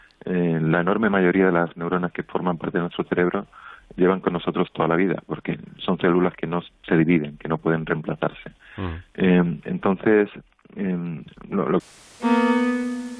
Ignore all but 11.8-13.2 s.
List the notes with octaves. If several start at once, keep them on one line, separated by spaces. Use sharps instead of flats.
A#3 B3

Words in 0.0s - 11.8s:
eh, la enorme mayoría de las neuronas que forman parte de nuestro cerebro llevan con nosotros toda la vida, porque son células que no se dividen, que no pueden reemplazarse. Mm. Eh, entonces, em, lo,